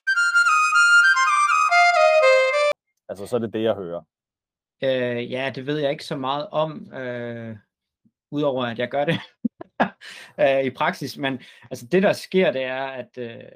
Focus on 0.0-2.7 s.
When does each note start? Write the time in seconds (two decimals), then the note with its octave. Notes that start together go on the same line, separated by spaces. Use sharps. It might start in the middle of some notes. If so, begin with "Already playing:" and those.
0.07 G6
0.16 F6
0.34 F6
0.45 F6
0.48 D#6
0.74 F6
1.03 G6
1.15 C6
1.26 D#6
1.30 D6
1.48 F6
1.51 D#6
1.70 F5
1.93 F5
1.96 D#5
2.22 C5
2.52 D5